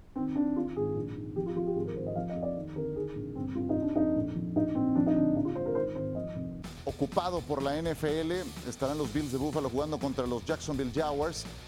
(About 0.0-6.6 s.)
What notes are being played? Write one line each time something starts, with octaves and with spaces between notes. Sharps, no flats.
D#3 C4
D#3 D4
D#3 F4
G#1 G#4
A#1
D#3
F3 G4
F4
F3 F4
G4
G#1 G#4
A#4
G#1 C5
D#5
F3 F5
D#5
F2
D5
D#2
D3 A#4
D#3 G#4
A#1
G1 C4
G2 F4
D#4
C3
D4
F2 D#4
A#1
F3
A#1 D#4
A#1 C4
F3 D4
D#4
D3 D4
A#1 D#4
F4
G#2 C5
A#4
D#3 C5
G#1 C5
F3 D#5
F1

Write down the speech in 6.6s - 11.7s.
ocupado por la NFL. Estarán los Bills de Buffalo jugando contra los Jacksonville Jaguars.